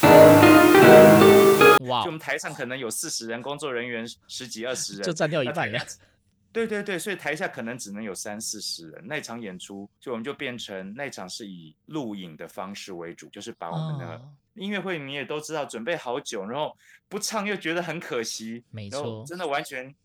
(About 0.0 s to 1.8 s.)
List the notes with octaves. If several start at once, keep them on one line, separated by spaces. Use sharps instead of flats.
G#1 G#2 D#3 G#3 B3 D4 E4
D#4 F4
G4
G#1 G#2 D#3 G#3 B3 E4 F#4
G4 A4
C#3 G#4 A#4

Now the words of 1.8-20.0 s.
哇，就我们台上可能有四十人，工作人员十几二十人，就占掉一半呀。对对对，所以台下可能只能有三四十人。那场演出，就我们就变成那场是以录影的方式为主，就是把我们的音乐会你也都知道，准备好久，然后不唱又觉得很可惜，没错，真的完全。